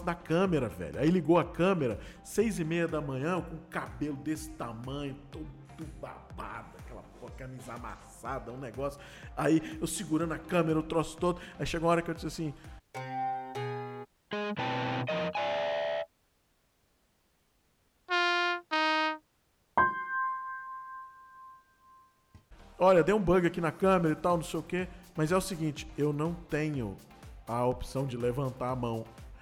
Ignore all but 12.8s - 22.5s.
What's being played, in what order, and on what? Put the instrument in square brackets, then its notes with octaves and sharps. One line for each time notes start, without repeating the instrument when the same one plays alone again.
[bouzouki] C3 C4
B2 G#4
[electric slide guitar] G#3 G#4
B2 C4 E4 B4 G5 A5
E2 F3 A#4 D#5
D5 E5 G#5
[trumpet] F4
D#4
[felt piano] C6 G6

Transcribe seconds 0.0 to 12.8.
da câmera, velho. Aí ligou a câmera, seis e meia da manhã, com o cabelo desse tamanho, todo babado, aquela porra, camisa amassada, um negócio. Aí eu segurando a câmera, o troço todo. Aí chegou uma hora que eu disse assim: